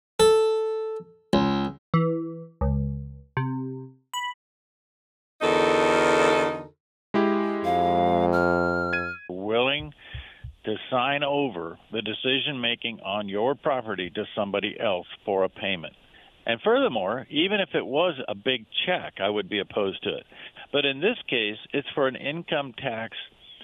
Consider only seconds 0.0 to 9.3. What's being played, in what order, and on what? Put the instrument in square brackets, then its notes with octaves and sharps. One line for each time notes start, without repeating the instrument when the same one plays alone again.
[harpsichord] A4
C#2
[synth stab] E3
C#2
C3
B5
[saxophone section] E2 D3 D#4 F#4 A4 A#4
[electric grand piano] G#3 E4 G4
[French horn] F2 [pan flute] F5
[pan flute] F6
[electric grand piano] G#6 D#7